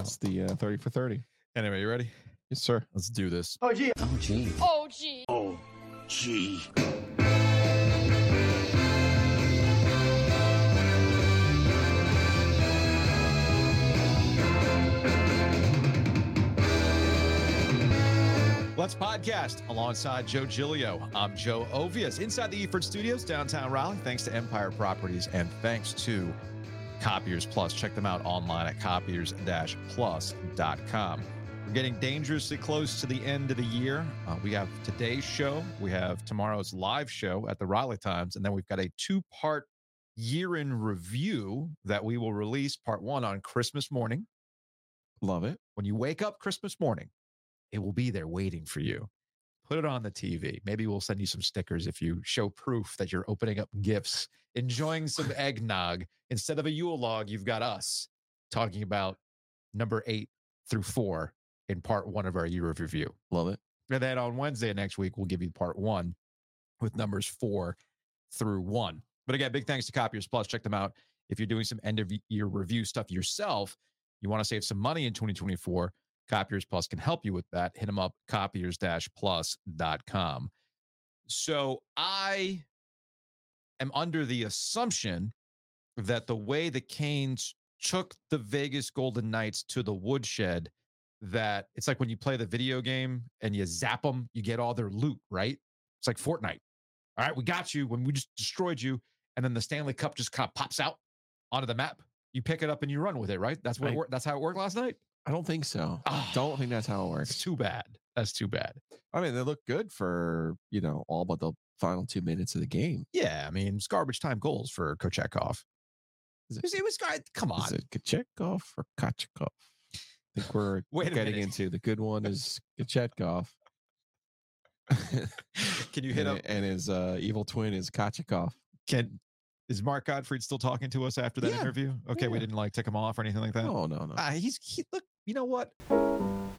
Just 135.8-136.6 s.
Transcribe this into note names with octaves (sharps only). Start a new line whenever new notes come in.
G#3 C#4 E4 A#4
G2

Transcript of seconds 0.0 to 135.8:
it's the uh, thirty for thirty. Anyway, you ready? Yes, sir. Let's do this. Oh, gee. Oh, gee. Oh gee. Let's podcast alongside Joe Giglio. I'm Joe Ovies inside the Eford Studios, downtown Raleigh. Thanks to Empire Properties and thanks to Copiers Plus. Check them out online at copiers-plus.com. We're getting dangerously close to the end of the year. Uh, we have today's show, we have tomorrow's live show at the Raleigh Times, and then we've got a two-part year in review that we will release. Part one on Christmas morning. Love it. When you wake up Christmas morning, it will be there waiting for you. Put it on the TV. Maybe we'll send you some stickers if you show proof that you're opening up gifts, enjoying some eggnog. Instead of a Yule log, you've got us talking about number eight through four in part one of our year of review. Love it. And then on Wednesday next week, we'll give you part one with numbers four through one. But again, big thanks to Copiers Plus. Check them out. If you're doing some end of year review stuff yourself, you want to save some money in 2024, Copiers Plus can help you with that. Hit them up, copiers plus.com. So I am under the assumption that the way the Canes took the Vegas Golden Knights to the woodshed, that it's like when you play the video game and you zap them, you get all their loot, right? It's like Fortnite. All right, we got you when we just destroyed you, and then the Stanley Cup just kind of pops out onto the map. You pick it up and you run with it, right? That's what it Right. That's how it worked last night. I don't think so. Ah. Don't think that's how it It's works. too bad. That's too bad. I mean, they look good for you know all but the final two minutes of the game. Yeah, I mean, it's garbage time goals for Kochekov. Is It it, was, it. Come is on. it Kachetkov or Kachikov? I think we're getting into the good one is Kachetkov. Can you hit and, up? and his uh, evil twin is Kachikov. Can is Mark Gottfried still talking to us after that Yeah. interview? Okay, we didn't like tick him off or anything like that. Oh no, no. Ah, he's he look. You know what?